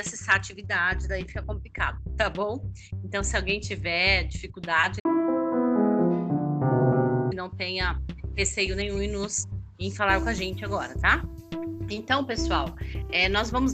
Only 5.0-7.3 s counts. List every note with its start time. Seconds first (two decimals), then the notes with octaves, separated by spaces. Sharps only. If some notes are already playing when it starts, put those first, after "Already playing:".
5.05 E4
5.28 C4
5.52 B3
5.75 G#3
5.99 F3
6.30 D3
6.61 C3
6.71 B2
6.81 C3
6.92 C3